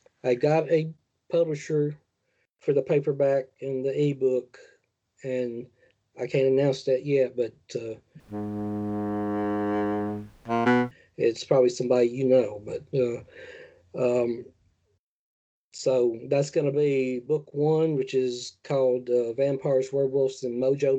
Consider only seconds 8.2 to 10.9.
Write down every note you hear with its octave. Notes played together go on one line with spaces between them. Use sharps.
G#2
A#2
B2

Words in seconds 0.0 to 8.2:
I got a publisher for the paperback and the ebook, and I can't announce that yet, but uh,